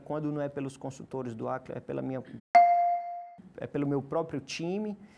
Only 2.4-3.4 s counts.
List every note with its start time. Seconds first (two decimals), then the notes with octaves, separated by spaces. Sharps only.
2.55 F5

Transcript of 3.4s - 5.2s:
é pelo meu próprio time.